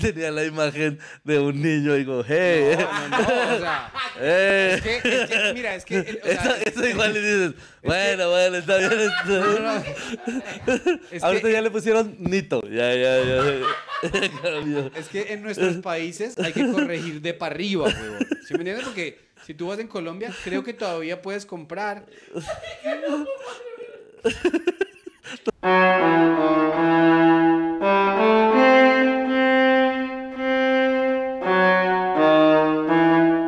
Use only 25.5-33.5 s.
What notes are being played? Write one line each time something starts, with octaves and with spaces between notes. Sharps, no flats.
F#3
E3
D#3
E3
G3
A3
C4
C4
C4
F#3
D#3
E3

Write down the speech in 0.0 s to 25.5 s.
tenía la imagen de un niño y digo, hey, No, no, no, o sea, eh. es que, es que, mira, es que, el- o sea, eso, eso igual le dices, bueno, bueno, está bien. está- es Ahorita que- ya le pusieron Nito. Ya, ya, ya. Es que en nuestros países hay que corregir de para arriba, huevón. ¿Sí me entiendes? Porque si tú vas en Colombia, creo que todavía puedes comprar.